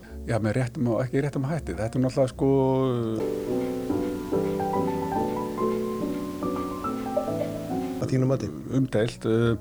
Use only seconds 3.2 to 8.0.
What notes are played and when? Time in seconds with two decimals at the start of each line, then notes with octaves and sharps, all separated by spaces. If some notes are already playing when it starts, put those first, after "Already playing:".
Already playing: B2 G3 D4 A4
3.47 B2 F#3 C4
3.90 G2 F#3 B3
4.32 G2 E3 G3 A4
4.46 A4
4.60 G5
4.73 F#2 E3 G3 B3 B5
4.87 A5
5.02 A5
5.12 G5
5.15 B2 F#3 A3 D4 A5
5.36 B5
5.58 B2 F#3 A3 C6
6.00 F#2 F#3 B3 D4
6.42 F#2 F#3 B3 D4 D6
6.56 D6
6.71 C6
6.84 B2 A3 C4 E6
7.06 G5
7.16 D5
7.27 A2 E3 B3 D4 E5
7.40 D5
7.55 E5
7.69 F#2 F#3 C4 F#5